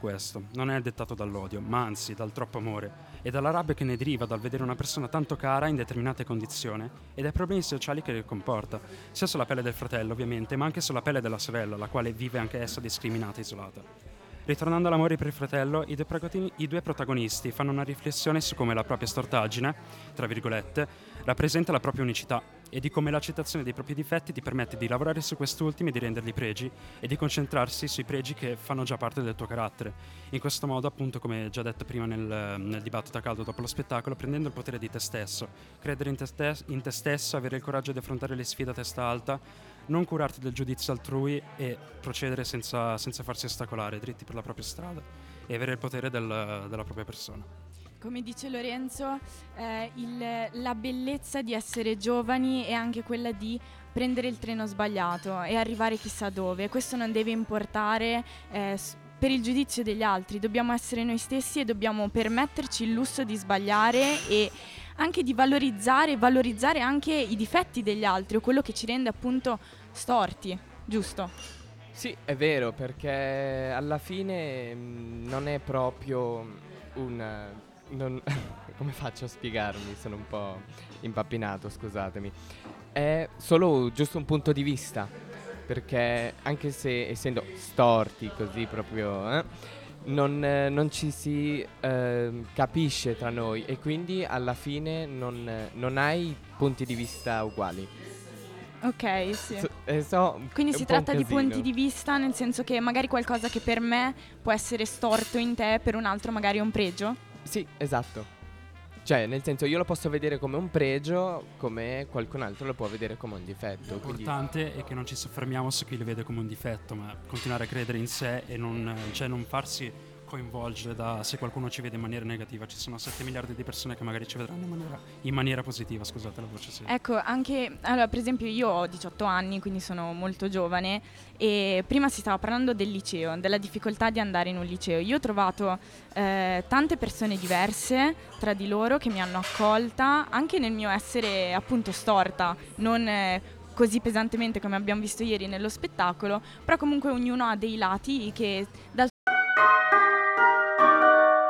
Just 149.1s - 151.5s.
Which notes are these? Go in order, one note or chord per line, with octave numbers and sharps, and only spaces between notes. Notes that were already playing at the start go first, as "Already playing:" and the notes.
F#5
D#5 C6 D#6
G4
A#4
D#4 D5 C#6 D6
F#5